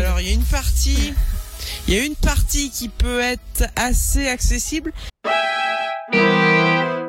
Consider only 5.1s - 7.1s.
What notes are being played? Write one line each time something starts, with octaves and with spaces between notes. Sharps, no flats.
E5 G5 G#5
E3 G3 B3 E4 G4 A#4 C5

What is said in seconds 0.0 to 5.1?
alors il y a une partie, il y a une partie qui peut être assez accessible,